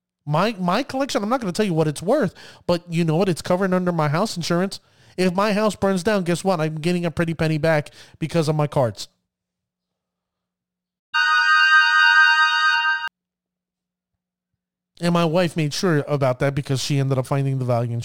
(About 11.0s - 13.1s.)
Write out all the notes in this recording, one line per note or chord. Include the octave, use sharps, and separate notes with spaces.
A#5 D#6 F#6 G6